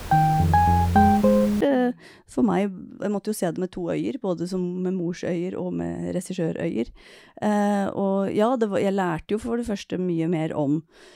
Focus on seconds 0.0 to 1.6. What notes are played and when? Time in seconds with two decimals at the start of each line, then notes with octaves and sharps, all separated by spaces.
0.11 D#3 G5
0.40 F2
0.54 G#5
0.68 F2
0.95 G#3 G5
1.23 G#3 C5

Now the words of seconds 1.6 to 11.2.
eh, For meg Jeg måtte jo se det med to øyer, både med mors øyer og med regissørøyer. Eh, og ja, var, jeg lærte jo for det første mye mer om